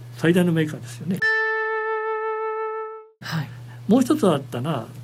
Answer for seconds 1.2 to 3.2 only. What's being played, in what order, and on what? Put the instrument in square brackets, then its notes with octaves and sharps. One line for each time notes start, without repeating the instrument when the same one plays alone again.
[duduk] A4 [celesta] A6